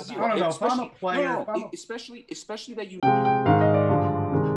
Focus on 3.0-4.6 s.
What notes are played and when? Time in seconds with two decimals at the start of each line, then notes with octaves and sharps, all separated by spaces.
3.03 C3 F3 G#3 G5
3.25 G5
3.45 G#2 D#3 G#3 F5
3.61 D#5
3.74 D5
3.89 G2 D3 F3 G#3
4.32 C3 D#3 G#3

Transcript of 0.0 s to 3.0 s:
about. I don't know. If I'm a Especially- player, no, if no, I'm no, a- especially especially that you